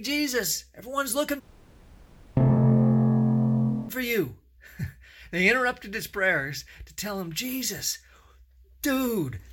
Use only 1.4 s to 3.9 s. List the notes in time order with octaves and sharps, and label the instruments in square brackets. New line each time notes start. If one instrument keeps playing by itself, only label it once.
[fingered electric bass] C3 A3